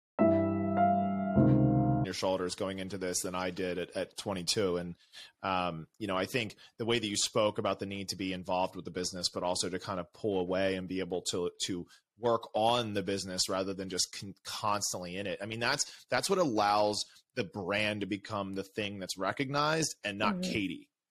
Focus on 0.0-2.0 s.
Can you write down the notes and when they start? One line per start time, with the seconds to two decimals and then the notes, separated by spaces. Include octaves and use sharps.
0.19 G2 E3 G3 E5
0.77 F5
1.35 C#2 C3 D#3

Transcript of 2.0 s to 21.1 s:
your shoulders going into this than I did at, at 22. And, um, you know, I think the way that you spoke about the need to be involved with the business, but also to kind of pull away and be able to, to work on the business rather than just con- constantly in it. I mean, that's, that's what allows the brand to become the thing that's recognized and not mm-hmm. Katie.